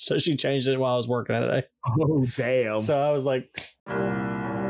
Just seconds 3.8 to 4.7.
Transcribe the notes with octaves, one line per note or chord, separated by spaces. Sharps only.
C2 A#2 G3
C2 A#2 G3